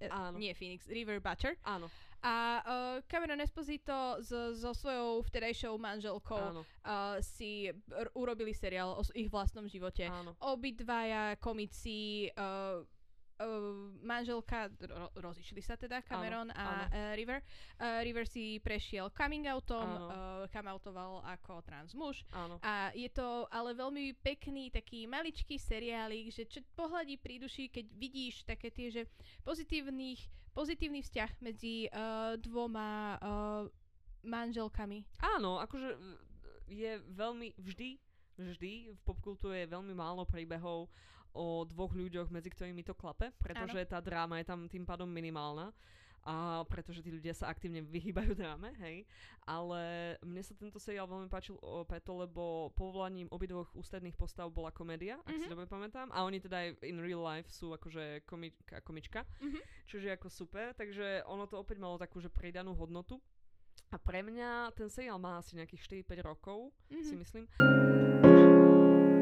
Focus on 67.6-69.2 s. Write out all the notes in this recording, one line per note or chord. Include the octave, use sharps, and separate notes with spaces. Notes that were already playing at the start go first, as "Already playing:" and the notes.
Already playing: C#3 G#3 C4 F6
F3 G#3 C#4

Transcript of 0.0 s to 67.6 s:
Uh, nie Phoenix, River Butcher. Áno. A uh, Cameron Esposito so, so svojou vtedajšou manželkou uh, si r- urobili seriál o ich vlastnom živote. Áno. Obidvaja komici uh, uh, manželka, ro, rozišli sa teda, Cameron áno, a áno. Uh, River. Uh, River si prešiel coming outom, uh, come outoval ako trans muž. Áno. A je to ale veľmi pekný, taký maličký seriálik, že čo pohľadí pri duši, keď vidíš také tie, že pozitívnych, pozitívny vzťah medzi uh, dvoma uh, manželkami. Áno, akože je veľmi vždy vždy v popkultúre je veľmi málo príbehov o dvoch ľuďoch, medzi ktorými to klape, pretože ano. tá dráma je tam tým pádom minimálna a pretože tí ľudia sa aktívne vyhýbajú dráme, hej. Ale mne sa tento seriál veľmi páčil o, preto, lebo povolaním obidvoch ústredných postav bola komédia, ak mm-hmm. si mhm. dobre pamätám. A oni teda aj in real life sú akože komička, komička mm-hmm. čiže ako super. Takže ono to opäť malo takú, že pridanú hodnotu. A pre mňa ten seriál má asi nejakých 4-5 rokov, mm-hmm. si myslím.